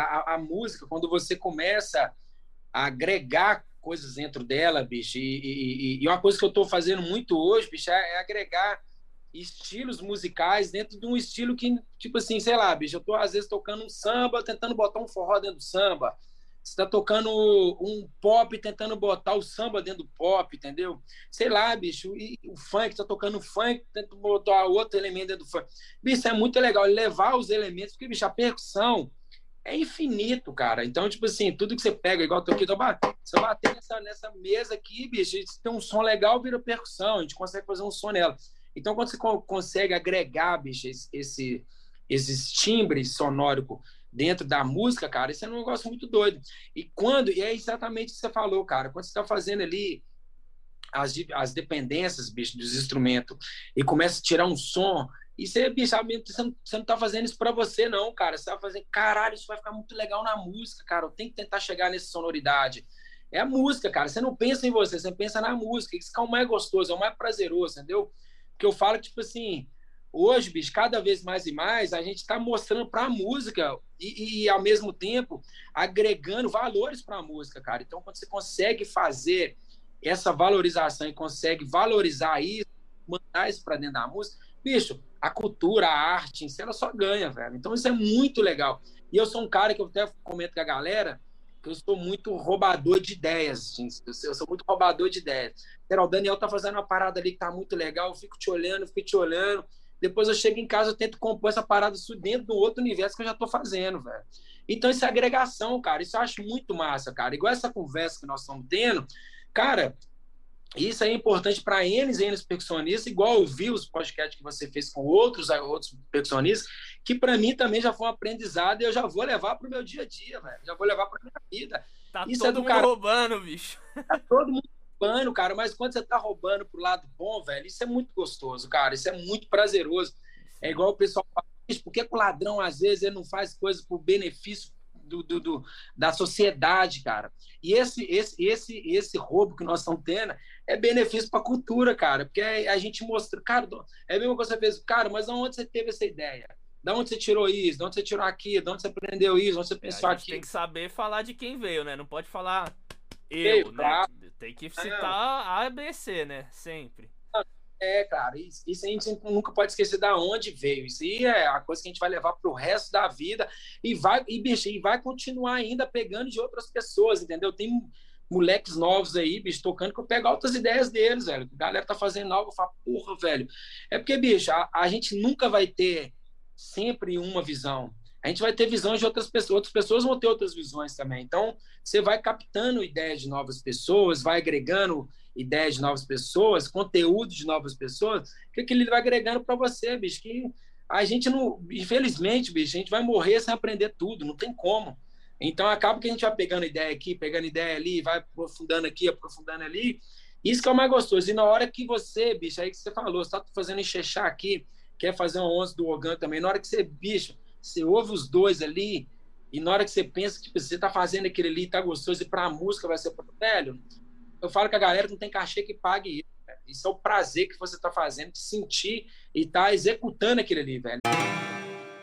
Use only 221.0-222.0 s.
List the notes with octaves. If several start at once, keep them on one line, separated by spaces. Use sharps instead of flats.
A#2
E3
G3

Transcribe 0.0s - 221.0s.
A, a, música, quando você começa a agregar coisas dentro dela, bicho, e, e, e uma coisa que eu tô fazendo muito hoje, bicho, é, é agregar estilos musicais dentro de um estilo que, tipo assim, sei lá, bicho, eu tô às vezes tocando um samba, tentando botar um forró dentro do samba. Você tá tocando um pop, tentando botar o samba dentro do pop, entendeu? Sei lá, bicho, e o funk, tá tocando funk, tentando botar outro elemento dentro do funk. Bicho, é muito legal levar os elementos, porque, bicho, a percussão é infinito, cara. Então, tipo assim, tudo que você pega, igual tô aqui, tô batendo, se eu bater nessa, nessa mesa aqui, bicho, se tem um som legal, vira percussão, a gente consegue fazer um som nela. Então, quando você consegue agregar, bicho, esse, esses timbres sonóricos dentro da música, cara, isso é um negócio muito doido. E quando, e é exatamente o que você falou, cara, quando você está fazendo ali as, as dependências, bicho, dos instrumentos e começa a tirar um som, e você, bicho, você não, você não tá fazendo isso para você, não, cara. Você tá fazendo, caralho, isso vai ficar muito legal na música, cara. Eu tenho que tentar chegar nessa sonoridade. É a música, cara. Você não pensa em você, você pensa na música. Isso é o mais gostoso, é o mais prazeroso, entendeu? Porque eu falo, tipo assim, hoje, bicho, cada vez mais e mais, a gente está mostrando para a música e, e, ao mesmo tempo, agregando valores para a música, cara. Então, quando você consegue fazer essa valorização e consegue valorizar isso, mandar isso para dentro da música, bicho, a cultura, a arte em si, ela só ganha, velho. Então, isso é muito legal. E eu sou um cara que eu até comento com a galera, eu sou muito roubador de ideias, gente. Eu sou muito roubador de ideias. O Daniel tá fazendo uma parada ali que tá muito legal, eu fico te olhando, fico te olhando. Depois eu chego em casa, eu tento compor essa parada dentro do outro universo que eu já tô fazendo, velho. Então, isso é agregação, cara. Isso eu acho muito massa, cara. Igual essa conversa que nós estamos tendo. Cara, Isso é importante para eles, eles percussionistas, igual eu vi os podcasts que você fez com outros, outros percussionistas, que para mim também já foi um aprendizado e eu já vou levar para o meu dia a dia, velho. Já vou levar para minha vida. Tá Isso é todo é do mundo cara... roubando, bicho. Tá todo mundo roubando, cara, mas quando você tá roubando pro lado bom, velho, isso é muito gostoso, cara. Isso é muito prazeroso. É igual o pessoal fala, por que o ladrão, às vezes, ele não faz coisas por benefício do, do, do, da sociedade, cara. E esse, esse, esse, esse roubo que nós estamos tendo é benefício para a cultura, cara, porque a gente mostra, cara, é a mesma coisa que você fez, cara, mas onde você teve essa ideia? Da onde você tirou isso? De onde você tirou aquilo? De onde você aprendeu isso? De onde você pensou aqui? Tem que saber falar de quem veio, né? Não pode falar eu, né? Tem que citar a ABC, né? Sempre. É, cara, isso, isso, a gente nunca pode esquecer da onde veio. Isso aí é a coisa que a gente vai levar para o resto da vida e vai, e, bicho, e vai continuar ainda pegando de outras pessoas, entendeu? Tem moleques novos aí, bicho, tocando que eu pego altas ideias deles, velho. A galera tá fazendo algo, eu falo, porra, velho. É porque, bicho, a, a gente nunca vai ter sempre uma visão. A gente vai ter visões de outras pessoas, outras pessoas vão ter outras visões também. Então, você vai captando ideias de novas pessoas, vai agregando ideias de novas pessoas, conteúdo de novas pessoas, que aquilo vai agregando para você, bicho, que a gente não, infelizmente, bicho, a gente vai morrer sem aprender tudo, não tem como. Então acaba que a gente vai pegando ideia aqui, pegando ideia ali, vai aprofundando aqui, aprofundando ali. Isso que é o mais gostoso. E na hora que você, bicho, aí que você falou, você tá fazendo enxechar aqui, quer fazer um 11 do Ogan também, na hora que você, bicho, você ouve os dois ali, e na hora que você pensa que tipo, você tá fazendo aquele ali, tá gostoso, e pra música vai ser velho, eu falo que a galera não tem cachê que pague isso. Velho. Isso é o prazer que você está fazendo, sentir e tá executando aquilo ali, velho.